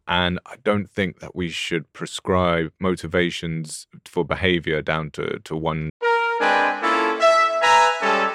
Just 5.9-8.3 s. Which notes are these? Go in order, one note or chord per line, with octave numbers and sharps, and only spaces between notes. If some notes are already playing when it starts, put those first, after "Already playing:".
A#4
G#3 C4 D4 B4 G5 G#5
A#3 C#4 E4 F4 A4
E5
B4 E5 G#5 A#5
G3 G#3 C#4 G4 A4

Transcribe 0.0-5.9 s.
And I don't think that we should prescribe motivations for behavior down to, to one